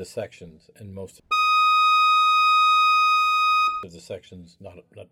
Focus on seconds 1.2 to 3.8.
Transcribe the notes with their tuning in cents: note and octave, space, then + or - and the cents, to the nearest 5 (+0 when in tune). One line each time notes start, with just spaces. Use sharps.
D#6 +10